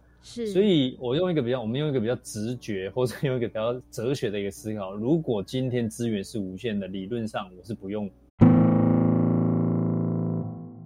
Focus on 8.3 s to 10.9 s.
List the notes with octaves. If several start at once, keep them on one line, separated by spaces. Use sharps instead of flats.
A2 E3 B3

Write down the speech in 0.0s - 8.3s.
是，所以我用一个比较，我们用一个比较直觉，或者用一个比较哲学的一个思考。如果今天资源是无限的，理论上我是不用